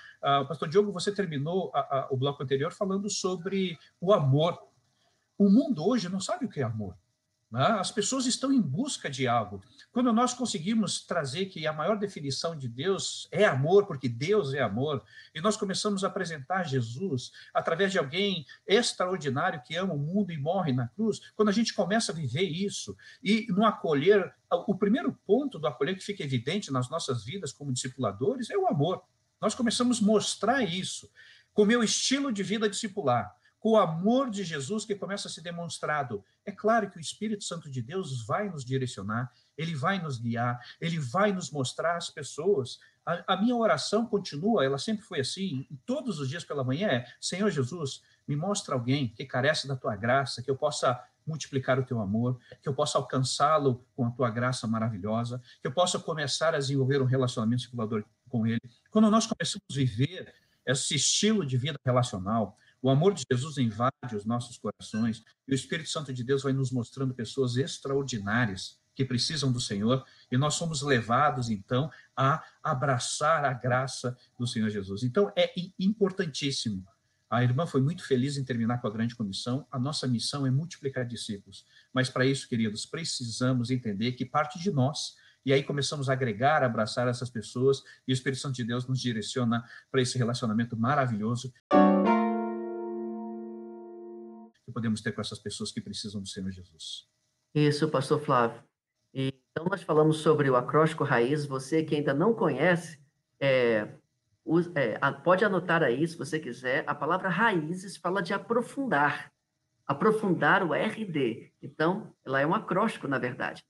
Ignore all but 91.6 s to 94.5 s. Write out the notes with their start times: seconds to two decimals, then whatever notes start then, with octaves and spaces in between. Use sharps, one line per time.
91.71 G3 C4 D4 F#4 C#5 D5
92.04 A3 F4 A#4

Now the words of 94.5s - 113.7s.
que podemos ter com essas pessoas que precisam do Senhor Jesus. Isso, pastor Flávio. E, então, nós falamos sobre o acróstico raiz. Você que ainda não conhece, é, é, pode anotar aí, se você quiser. A palavra raízes fala de aprofundar. Aprofundar o RD. Então, ela é um acróstico, na verdade.